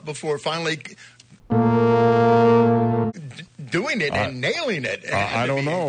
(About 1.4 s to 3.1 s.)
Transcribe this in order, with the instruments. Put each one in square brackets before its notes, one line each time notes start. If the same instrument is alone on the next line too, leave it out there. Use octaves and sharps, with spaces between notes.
[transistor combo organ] A#2 A3 [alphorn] A#3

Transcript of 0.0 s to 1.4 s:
before finally